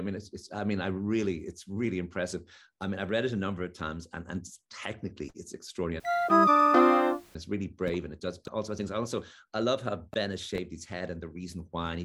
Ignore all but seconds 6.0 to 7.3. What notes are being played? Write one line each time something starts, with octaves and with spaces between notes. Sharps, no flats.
F5 B6
G3 E4 D#6
D4 D6
C4 F4